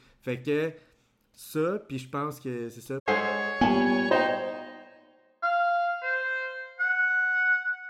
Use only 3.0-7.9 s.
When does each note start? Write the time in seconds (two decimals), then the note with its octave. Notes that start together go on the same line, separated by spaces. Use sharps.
3.08 G#3 A4 C5 C#5 F#5 C7
3.61 A#2 G3 B3 G#5 A5
4.11 D#4 C5 G5
5.43 F5
6.02 C5
6.79 F#5